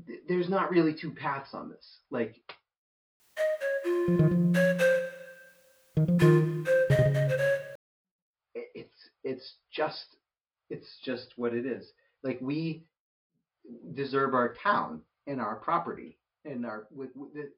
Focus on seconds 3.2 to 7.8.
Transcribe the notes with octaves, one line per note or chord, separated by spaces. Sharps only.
D#5
C#5
F4
F3
D#3
F3
C#5
C5
D#3
F3
D#3 F4
C5
C#3 D#5
C3
C#3
D#5
C5
C#5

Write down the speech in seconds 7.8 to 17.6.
it's it's just it's just what it is. Like we deserve our town and our property and our with, with